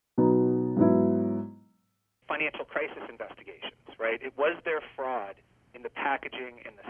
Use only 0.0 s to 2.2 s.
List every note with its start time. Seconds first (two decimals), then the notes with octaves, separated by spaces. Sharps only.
0.18 B2 F#3 B3 D#4
0.77 G#2 F#3 B3 E4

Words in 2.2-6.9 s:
financial crisis investigations, right? It was there fraud in the packaging and the